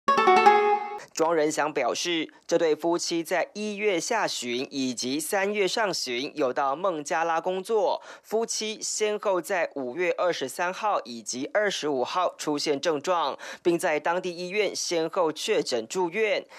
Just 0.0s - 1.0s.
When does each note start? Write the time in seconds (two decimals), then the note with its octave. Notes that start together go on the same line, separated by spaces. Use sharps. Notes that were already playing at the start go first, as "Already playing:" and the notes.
0.08 C#5
0.17 A4
0.27 F#4
0.36 A4
0.46 G#4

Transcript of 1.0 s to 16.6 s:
庄仁祥表示，这对夫妻在一月下旬以及三三。月上旬有到孟加拉工作，夫妻先后在五月二十三号以及二十五号出现症状，并在当地医院先后确诊住院。